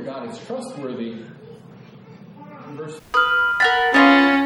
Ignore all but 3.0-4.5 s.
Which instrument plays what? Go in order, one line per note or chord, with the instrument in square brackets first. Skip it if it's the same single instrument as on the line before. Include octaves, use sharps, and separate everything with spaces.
[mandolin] B4 [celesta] D#6 F6
[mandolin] A#4 F#5 B5 [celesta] A6
[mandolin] B3 D#4 F4 [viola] C#4 [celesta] A6